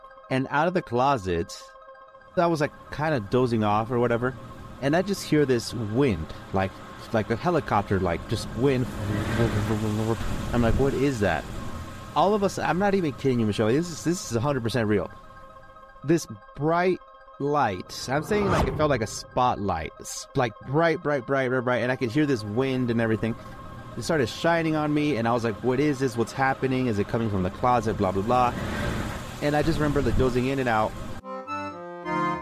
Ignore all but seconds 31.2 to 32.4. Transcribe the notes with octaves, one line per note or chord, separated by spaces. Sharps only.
G3 C4
G2 D4 E6
F3
D2 F3 D#4 F4 C6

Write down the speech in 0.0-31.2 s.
and out of the closet, I was like kind of dozing off or whatever, and I just hear this wind, like like a helicopter, like just wind. I'm like, what is that? All of us, I'm not even kidding you, Michelle. This is this is 100 percent real. This bright light. I'm saying like it felt like a spotlight, like bright, bright, bright, bright, bright, and I could hear this wind and everything. It started shining on me, and I was like, "What is this? What's happening? Is it coming from the closet?" Blah blah blah. And I just remember like dozing in and out